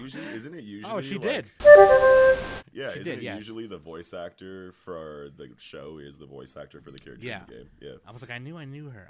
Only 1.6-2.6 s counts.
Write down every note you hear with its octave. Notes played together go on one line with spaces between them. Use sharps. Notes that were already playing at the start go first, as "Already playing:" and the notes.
D5
G4
C5
C5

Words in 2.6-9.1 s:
Yeah, She isn't did, it yes. usually the voice actor for the show is the voice actor for the character Yeah. in the game? Yeah. I was like, I knew I knew her.